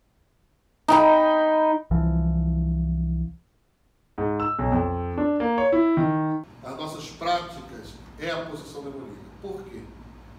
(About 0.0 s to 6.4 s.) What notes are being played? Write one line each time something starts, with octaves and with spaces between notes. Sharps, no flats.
D#4 G5 B5
C2 E3 F3
G#2
E6
B1
F2
D4
A#3
C#5
E4
D#3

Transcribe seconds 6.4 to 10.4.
das nossas práticas é a possessão demoníaca. Por quê?